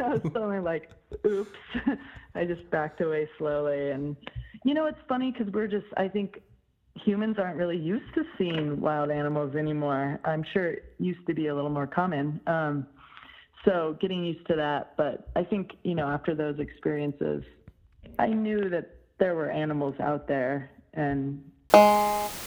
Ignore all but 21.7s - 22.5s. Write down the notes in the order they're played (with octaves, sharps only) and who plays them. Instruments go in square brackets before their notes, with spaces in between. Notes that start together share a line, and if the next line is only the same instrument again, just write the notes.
[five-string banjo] G#3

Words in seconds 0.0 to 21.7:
I was suddenly like, "Oops!" I just backed away slowly, and you know, it's funny because we're just, I think, humans aren't really used to seeing wild animals anymore. I'm sure it used to be a little more common. Um, so getting used to that, but I think you know, after those experiences, I knew that there were animals out there, and